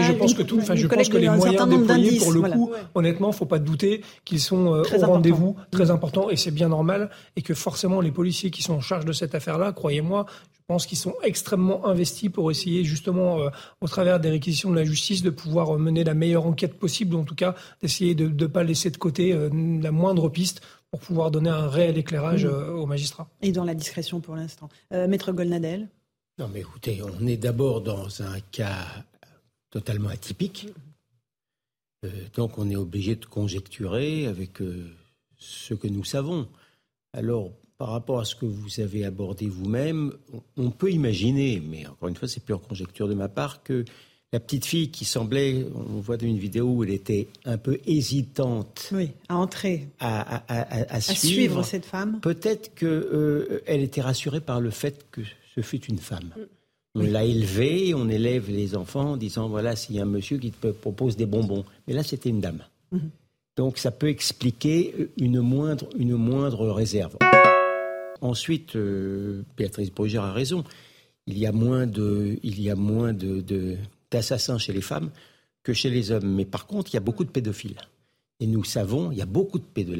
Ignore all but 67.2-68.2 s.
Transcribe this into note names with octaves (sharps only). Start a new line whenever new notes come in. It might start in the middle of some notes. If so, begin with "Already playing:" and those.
F#4
C#5
E5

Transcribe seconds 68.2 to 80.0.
Ensuite, euh, Béatrice Brugère a raison. Il y a moins de, il y a moins de, d'assassins chez les femmes que chez les hommes. Mais par contre, il y a beaucoup de pédophiles. Et nous savons, il y a beaucoup de pédophiles.